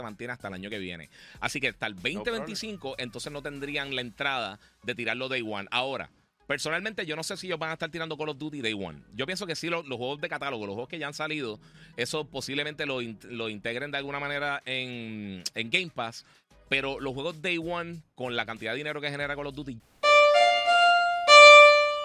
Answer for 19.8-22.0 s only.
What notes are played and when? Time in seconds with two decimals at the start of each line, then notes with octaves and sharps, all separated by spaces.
20.03 D5
20.34 F5
20.67 F5
21.28 D5